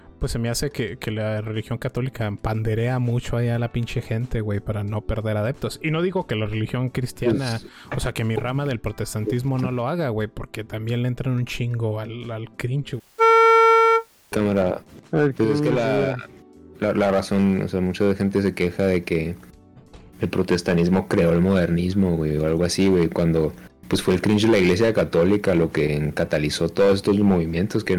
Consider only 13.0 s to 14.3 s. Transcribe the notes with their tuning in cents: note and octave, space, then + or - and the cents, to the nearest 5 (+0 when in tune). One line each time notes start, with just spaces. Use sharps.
A#4 -45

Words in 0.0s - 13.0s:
pues se me hace que, la religión católica panderea mucho ahí a la pinche gente, güey, para no perder adeptos. Y no digo que la religión cristiana, pues o sea, que mi rama del protestantismo no lo haga, güey, porque también le entran un chingo al, al cringe, güey.